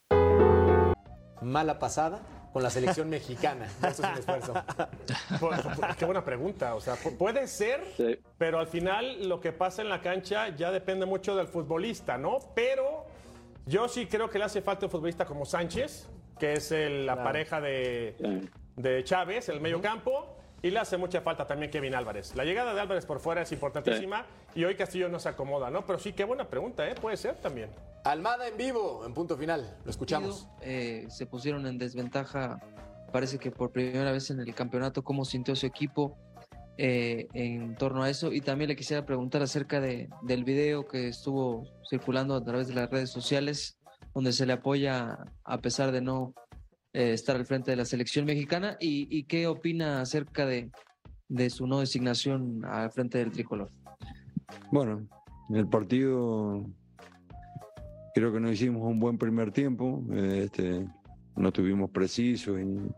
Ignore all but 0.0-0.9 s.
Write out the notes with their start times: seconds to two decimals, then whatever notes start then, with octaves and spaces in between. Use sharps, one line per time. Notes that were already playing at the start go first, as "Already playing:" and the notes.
0.11 F2 G#4 B4
0.30 G#3
0.39 F#4 A4
0.49 F2
0.67 F3 F#4 A4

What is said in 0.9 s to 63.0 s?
mala pasada con la selección mexicana? Eso es un esfuerzo. Pues, qué buena pregunta. O sea, pu- puede ser, Sí. pero al final lo que pasa en la cancha ya depende mucho del futbolista, ¿no? Pero yo sí creo que le hace falta un futbolista como Sánchez, que es el- la pareja de, de Chávez, el medio campo. Y le hace mucha falta también Kevin Álvarez. La llegada de Álvarez por fuera es importantísima y hoy Castillo no se acomoda, ¿no? Pero sí, qué buena pregunta, ¿eh? Puede ser también. Almada en vivo, en punto final. Lo escuchamos. eh, se pusieron en desventaja, parece que por primera vez en el campeonato, cómo sintió su equipo eh, en torno a eso. Y también le quisiera preguntar acerca de, del video que estuvo circulando a través de las redes sociales, donde se le apoya a pesar de no eh, estar al frente de la selección mexicana. ¿Y, y qué opina acerca de, su no designación al frente del tricolor? Bueno, el partido creo que no hicimos un buen primer tiempo, eh, este, no estuvimos precisos